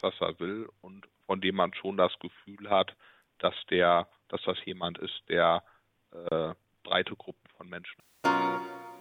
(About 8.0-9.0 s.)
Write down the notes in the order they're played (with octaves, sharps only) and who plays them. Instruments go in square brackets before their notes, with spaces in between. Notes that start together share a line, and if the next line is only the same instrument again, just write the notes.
[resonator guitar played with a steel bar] B2 F#3 C#4 F4 A#4